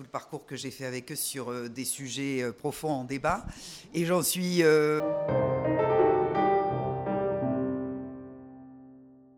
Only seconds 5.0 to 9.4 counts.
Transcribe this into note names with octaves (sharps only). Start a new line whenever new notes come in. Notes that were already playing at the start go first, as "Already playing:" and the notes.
Already playing: D#3 D5
C2 C5
C2 D#4
A4
G4
D#3 F#4
G3 G4
C2
G3
C3